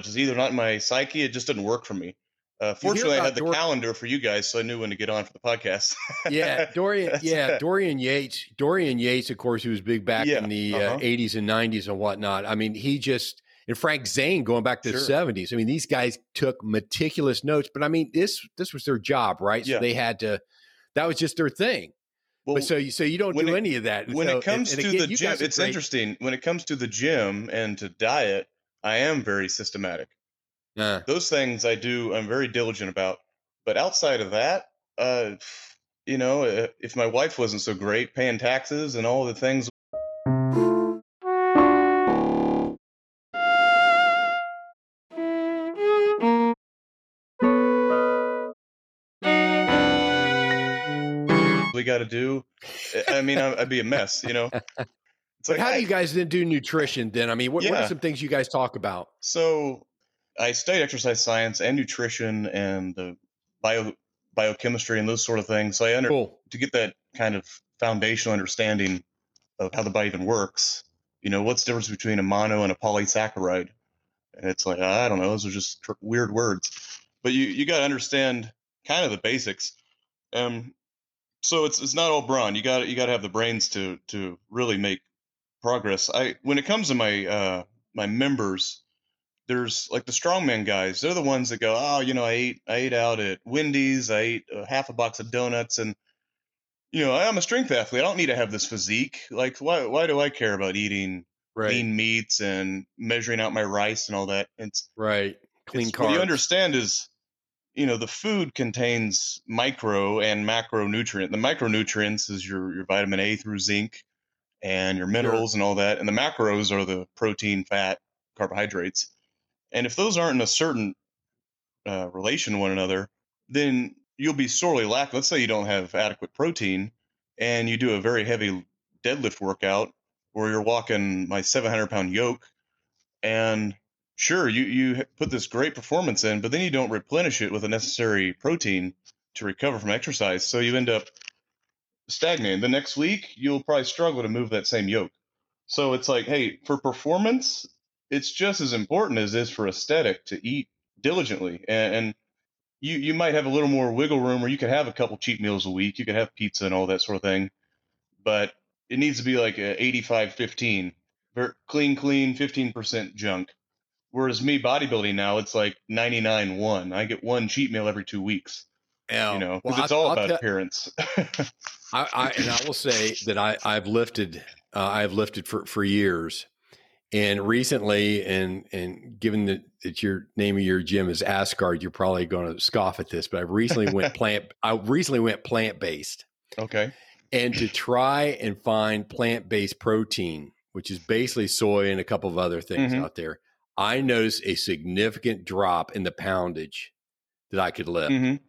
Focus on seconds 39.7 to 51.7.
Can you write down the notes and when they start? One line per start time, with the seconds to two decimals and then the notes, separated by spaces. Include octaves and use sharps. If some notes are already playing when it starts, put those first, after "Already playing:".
39.93 D#5
40.26 C3
40.53 A3 E4 F4
41.24 F#4
41.55 D4 F4 C#6
42.07 D1
43.38 F5
45.14 E4
45.77 G#4
46.21 A#3
47.41 B3 A4 B4 C#5
47.90 D#5 F6
49.23 F#3 D#4 F#5
49.68 C2 F2 D4 B4
50.09 C3
50.51 A#6
50.85 D3
51.29 C#3 E3 G3 C#6